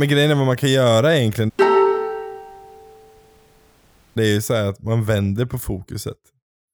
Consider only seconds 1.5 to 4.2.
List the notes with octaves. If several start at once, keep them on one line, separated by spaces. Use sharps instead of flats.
G4 A4 A#5